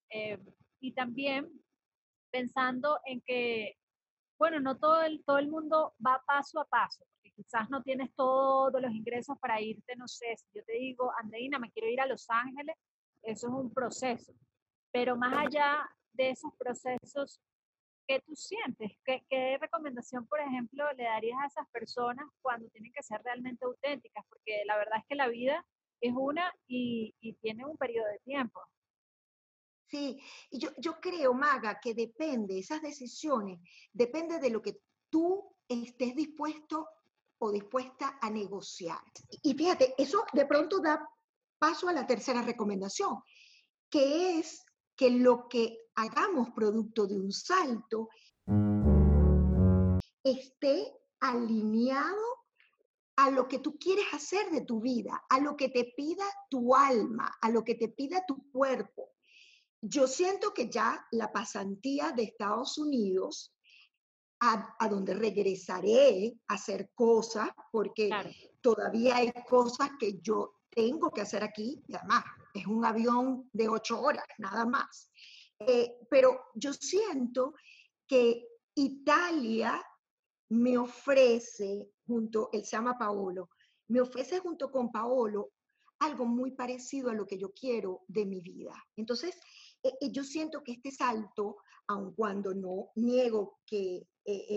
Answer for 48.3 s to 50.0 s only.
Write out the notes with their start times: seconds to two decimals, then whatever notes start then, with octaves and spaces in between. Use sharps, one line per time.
48.48 G#2
48.82 D2 G3
49.18 F#3
49.53 F#2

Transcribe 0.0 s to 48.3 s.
Eh, y también pensando en que, bueno, no todo el, todo el mundo va paso a paso, porque quizás no tienes todos los ingresos para irte, no sé, si yo te digo, Andreina, me quiero ir a Los Ángeles, eso es un proceso. Pero más allá de esos procesos, ¿qué tú sientes? ¿Qué, ¿Qué, recomendación, por ejemplo, le darías a esas personas cuando tienen que ser realmente auténticas? Porque la verdad es que la vida es una y, tiene un periodo de tiempo. Sí, y yo, yo creo, Maga, que depende, esas decisiones, depende de lo que tú estés dispuesto o dispuesta a negociar. Y fíjate, eso de pronto da paso a la tercera recomendación, que es que lo que hagamos producto de un salto